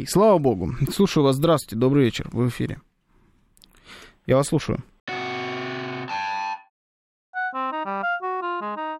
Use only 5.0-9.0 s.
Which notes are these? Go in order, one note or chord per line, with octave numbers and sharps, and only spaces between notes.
C3 F#4
G5 A5
F#5
C4
D#4
G3
F5
F#4
F4
G#3
D#4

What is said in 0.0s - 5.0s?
Слава богу. Слушаю вас, здравствуйте, добрый вечер, в эфире. Я вас слушаю.